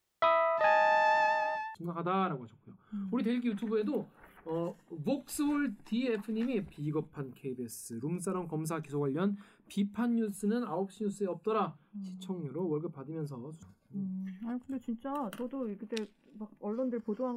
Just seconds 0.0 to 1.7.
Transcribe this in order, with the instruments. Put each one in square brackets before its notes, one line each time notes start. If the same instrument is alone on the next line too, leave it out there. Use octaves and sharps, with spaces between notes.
[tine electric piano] E5 B5 D#6
[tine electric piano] D#5 G#5 [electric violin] A5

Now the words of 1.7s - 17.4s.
심각하다라고 하셨고요. 음. 우리 대일기 유튜브에도 어, 복스홀 DF님이 비겁한 KBS 룸사롱 검사 기소 관련 비판 뉴스는 9시 뉴스에 없더라. 시청료로 월급 받으면서 음, 아니 근데 진짜 저도 그때 막 언론들 보도한